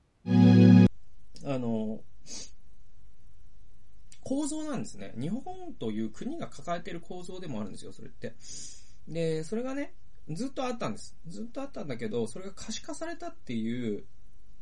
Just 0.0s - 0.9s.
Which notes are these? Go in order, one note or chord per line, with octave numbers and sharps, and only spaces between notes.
A2 F#3 B3 G#5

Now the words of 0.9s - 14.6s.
あの、構造なんですね。日本という国が抱えている構造でもあるんですよ、それって。で、それがね、ずっとあったんです。ずっとあったんだけど、それが可視化されたっていう